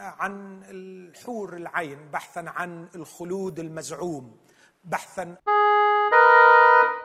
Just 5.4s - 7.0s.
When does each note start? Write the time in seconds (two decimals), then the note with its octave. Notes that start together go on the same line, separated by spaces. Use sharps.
5.47 G#4
6.12 A#4 B4 D#5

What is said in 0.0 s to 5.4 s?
عن الحور العين بحثا عن الخلود المزعوم بحثا